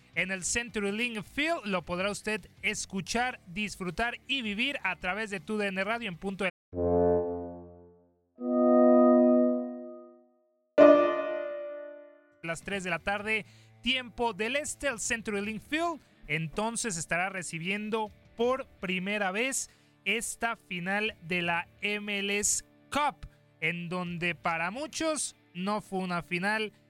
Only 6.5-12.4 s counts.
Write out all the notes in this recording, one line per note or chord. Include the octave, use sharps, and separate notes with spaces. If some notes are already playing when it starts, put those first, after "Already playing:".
F2
B3 F4 D#5
D4 F4 D#5 D6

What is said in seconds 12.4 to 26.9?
las 3 de la tarde tiempo del este al Century Link Field. Entonces estará recibiendo por primera vez esta final de la MLS Cup, en donde para muchos no fue una final